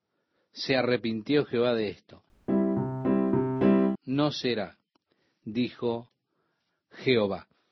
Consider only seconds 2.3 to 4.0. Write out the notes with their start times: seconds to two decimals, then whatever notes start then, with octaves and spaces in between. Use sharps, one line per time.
2.48 G3 C4 E4
2.77 C3
3.05 G3 C4 E4
3.33 C3
3.61 G3 C4 E4